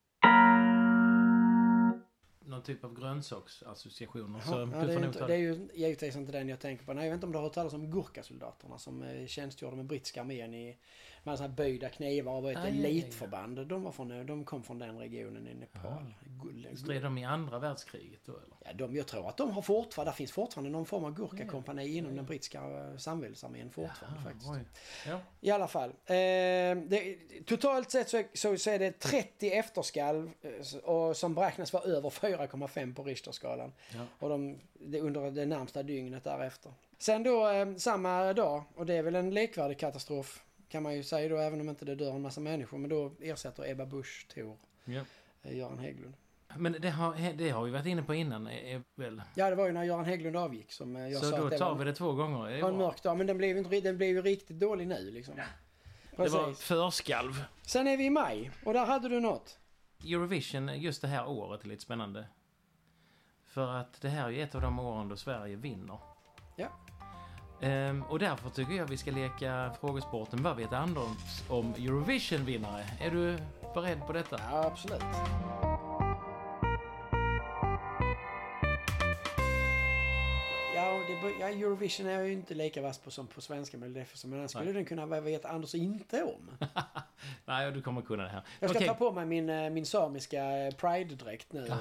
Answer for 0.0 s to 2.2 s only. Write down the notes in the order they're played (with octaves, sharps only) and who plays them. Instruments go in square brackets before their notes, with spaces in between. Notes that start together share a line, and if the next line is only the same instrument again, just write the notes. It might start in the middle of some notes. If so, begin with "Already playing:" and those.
[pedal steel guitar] F#3 A#3 A#4 B5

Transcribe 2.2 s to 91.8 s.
någon typ av grönsaksassociationer. Så Ja, du det, får är inte, ta det är ju givetvis inte den jag tänker på. Nej, jag vet inte om du har hört talas om Gurkhasoldaterna som eh, tjänstgjorde med brittiska armén i... Med sådana här böjda knivar och var ett Ah, ja, ja, ja. elitförband. De, var från, de kom från den regionen i Nepal. Gull- Stred de i andra världskriget då eller? Ja, de, jag tror att de har fortfarande, där finns fortfarande någon form av Gurkha-kompani inom den brittiska eh, samväldesarmén fortfarande Jaha, faktiskt. Ja. I alla fall. Eh, det, totalt sett så, så, så är det 30 efterskalv eh, och, som beräknas vara över 4,5 på Richterskalan. Ja. Och de, under det närmsta dygnet därefter. Sen då eh, samma dag, och det är väl en likvärdig katastrof kan man ju säga då även om inte det dör en massa människor. Men då ersätter Ebba Busch Thor Ja. eh, Göran Hägglund. Men det har, det har vi varit inne på innan, är väl? Ja det var ju när Göran Hägglund avgick som eh, jag Så sa då att tar var, vi det två gånger. Det, var en mörk dag. Men den blev inte, den blev ju riktigt dålig nu liksom. det var förskalv. Sen är vi i maj och där hade du något. Eurovision just det här året är lite spännande. För att det här är ju ett av de åren då Sverige vinner. Ja. Ehm, och därför tycker jag vi ska leka frågesporten Vad vet Anders om Eurovision-vinnare? Är du beredd på detta? Ja, absolut. Ja, Eurovision är jag ju inte lika vass på som på svenska Melodifestivalen. Men den skulle Nej. den kunna vad vet Anders inte om. Nej, du kommer kunna det här. Jag ska Okej, ta på mig min, eh, min samiska eh, Pride-dräkt nu.